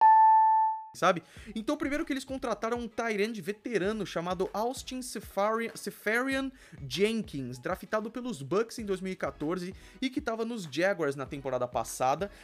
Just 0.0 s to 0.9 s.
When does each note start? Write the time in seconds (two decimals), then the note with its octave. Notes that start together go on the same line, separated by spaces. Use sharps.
0.01 A5